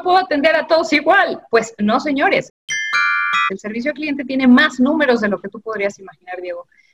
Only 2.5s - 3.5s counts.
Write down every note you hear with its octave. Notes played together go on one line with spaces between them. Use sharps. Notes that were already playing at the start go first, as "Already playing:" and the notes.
G#6 A6 C7 G7
D6 F6 F#6 G#6 D7
D6 E6 B6 D#7